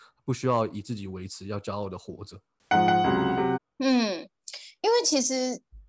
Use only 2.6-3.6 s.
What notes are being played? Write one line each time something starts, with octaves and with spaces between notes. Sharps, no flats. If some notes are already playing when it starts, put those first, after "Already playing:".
G#2 F3 F#5
F#5
C#2 C3 F#3
C3 F#3